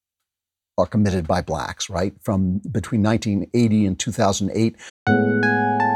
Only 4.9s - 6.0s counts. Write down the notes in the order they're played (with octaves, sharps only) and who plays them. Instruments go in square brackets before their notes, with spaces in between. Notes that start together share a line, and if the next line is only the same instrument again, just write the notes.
[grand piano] A2 G#3 B3 [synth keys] F#5
[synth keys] G#5
A5